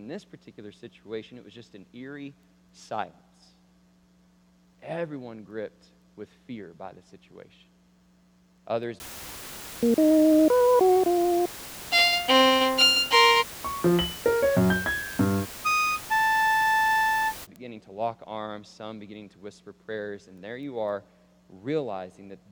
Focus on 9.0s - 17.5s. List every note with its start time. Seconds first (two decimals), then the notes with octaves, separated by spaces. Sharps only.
9.83 A#3
9.98 D#4
10.50 B4
10.81 F#4
11.06 F4
11.92 F5
12.28 C4
12.78 F6
13.11 A#4 C6
13.64 C#6
13.84 F3
13.99 F#7
14.26 A#4
14.42 C#5
14.57 F#2
14.70 G6
14.86 G#6
15.19 G2
15.65 D#6
16.11 A5